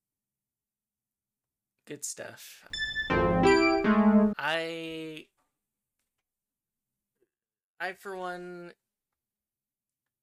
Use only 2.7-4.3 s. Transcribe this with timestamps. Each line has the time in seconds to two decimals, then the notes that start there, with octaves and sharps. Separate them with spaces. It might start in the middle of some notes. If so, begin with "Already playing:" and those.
2.73 A6
3.10 G#1 F2 C4
3.43 E4 G4 D7
3.84 G#3 A3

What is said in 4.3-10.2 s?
I I for one